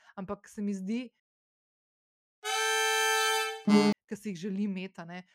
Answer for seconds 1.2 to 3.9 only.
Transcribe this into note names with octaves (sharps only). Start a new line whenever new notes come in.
A4 G5
D3 G#3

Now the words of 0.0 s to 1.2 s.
ampak se mi zdi,